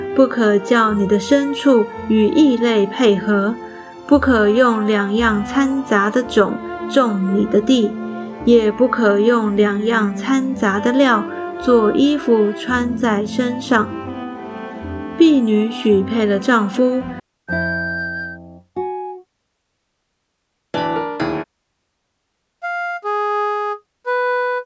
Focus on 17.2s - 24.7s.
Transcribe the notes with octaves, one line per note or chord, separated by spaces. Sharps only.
F2 E4 G6
F#4 G#5
D1 E3 D4 B5
A#4
D1 D#2 E4 G#4
F5
G#4
B4